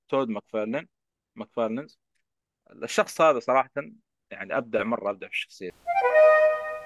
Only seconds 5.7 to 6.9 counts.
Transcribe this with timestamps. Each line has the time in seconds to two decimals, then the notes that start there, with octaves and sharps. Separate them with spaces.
5.86 F5
5.94 G5
6.03 B4
6.11 D#5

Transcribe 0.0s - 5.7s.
Todd McFarlane McFarlane الشخص هذا صراحة يعني أبدع مرة أبدع في الشخصية